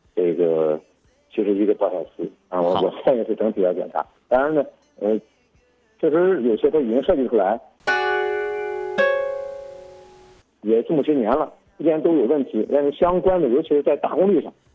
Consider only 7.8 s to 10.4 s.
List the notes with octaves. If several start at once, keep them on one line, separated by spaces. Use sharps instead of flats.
F#4 G#4 D5
C5 C#5